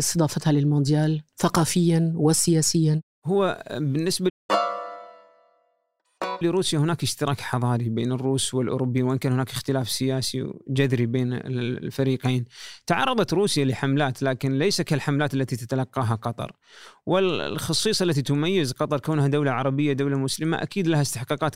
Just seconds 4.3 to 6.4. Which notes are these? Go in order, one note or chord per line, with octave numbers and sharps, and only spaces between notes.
B4 C#5 D5 E5 F5
F#3 B4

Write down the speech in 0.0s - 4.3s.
استضافتها للمونديال ثقافيا وسياسيا هو بالنسبة